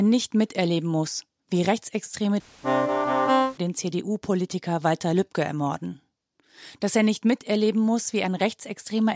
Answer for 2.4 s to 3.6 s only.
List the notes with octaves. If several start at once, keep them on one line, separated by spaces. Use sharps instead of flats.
C3 D4
C3
C3
C4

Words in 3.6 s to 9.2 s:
den CDU-Politiker Walter Lübcke ermorden dass er nicht miterleben muss, wie ein Rechtsextremer